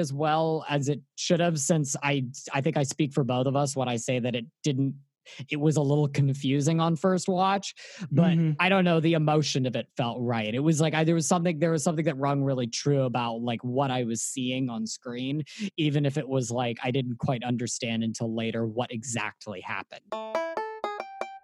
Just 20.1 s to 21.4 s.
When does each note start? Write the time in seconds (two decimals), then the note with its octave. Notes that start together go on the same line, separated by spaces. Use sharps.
20.12 A3
20.35 E4
20.57 A4
20.84 G#4
21.00 G5
21.21 G5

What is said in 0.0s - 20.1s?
as well as it should have since i i think i speak for both of us when i say that it didn't it was a little confusing on first watch, but Mhm. I don't know. The emotion of it felt right. It was like I, there was something there was something that rung really true about like what I was seeing on screen, even if it was like I didn't quite understand until later what exactly happened.